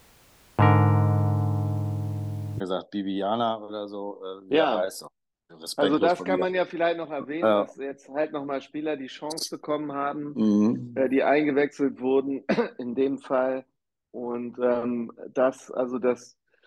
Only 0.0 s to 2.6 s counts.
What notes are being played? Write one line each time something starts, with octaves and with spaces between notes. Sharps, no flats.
G#2 D3 A#4